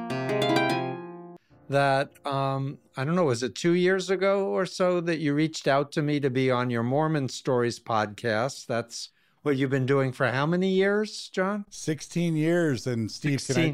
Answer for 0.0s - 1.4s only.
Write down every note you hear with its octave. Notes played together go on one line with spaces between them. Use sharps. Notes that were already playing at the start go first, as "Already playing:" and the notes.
Already playing: F3 A#3
C3
G#3
F5
E4
G5
F3 G#5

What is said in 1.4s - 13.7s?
that um, I don't know, was it two years ago or so that you reached out to me to be on your Mormon Stories podcast? That's what you've been doing for how many years, John? 16 years. And Steve, 16.